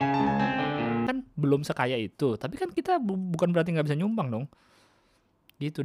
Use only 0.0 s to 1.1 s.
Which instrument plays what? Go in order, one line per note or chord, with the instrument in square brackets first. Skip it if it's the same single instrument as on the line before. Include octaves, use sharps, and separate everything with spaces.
[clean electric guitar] C#3 [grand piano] G#5
[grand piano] A5
[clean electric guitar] C#2
[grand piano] G#5
[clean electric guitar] C4 [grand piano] G#5
[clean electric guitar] D3
A#2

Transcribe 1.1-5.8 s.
kan belum sekaya itu tapi kan kita bu bukan berarti nggak bisa nyumbang dong. Gitu